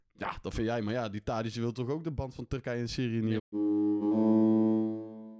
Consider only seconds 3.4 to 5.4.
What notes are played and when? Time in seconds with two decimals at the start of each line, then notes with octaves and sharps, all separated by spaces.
3.53 G#2
4.01 G#2
4.11 A2